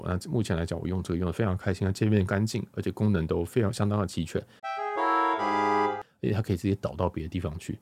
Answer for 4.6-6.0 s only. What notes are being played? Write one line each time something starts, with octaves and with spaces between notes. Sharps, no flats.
E5 G5
G#4
E4 F#4 A4 A#4 C#5 F5
G#2 G4 G#4 F5 B5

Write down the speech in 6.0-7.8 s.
而且它可以直接导到别的地方去。